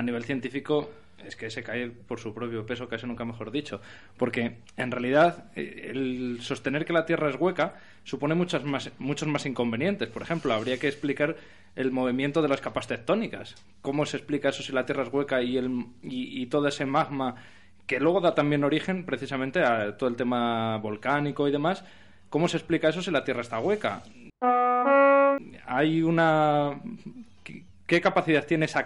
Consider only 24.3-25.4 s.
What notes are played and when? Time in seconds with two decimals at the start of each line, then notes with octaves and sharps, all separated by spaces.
24.43 B3
24.85 C#4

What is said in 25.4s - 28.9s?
Hay una... ¿Qué capacidad tiene esa